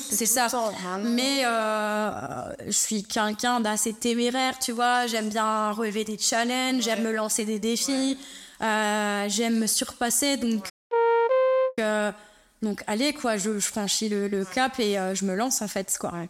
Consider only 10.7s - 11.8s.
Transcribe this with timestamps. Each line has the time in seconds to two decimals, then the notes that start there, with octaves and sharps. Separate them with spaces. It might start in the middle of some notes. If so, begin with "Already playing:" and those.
10.93 A#4
11.29 C5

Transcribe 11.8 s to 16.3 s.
Euh, donc allez quoi, je, franchis le, cap et euh, je me lance en fait quoi.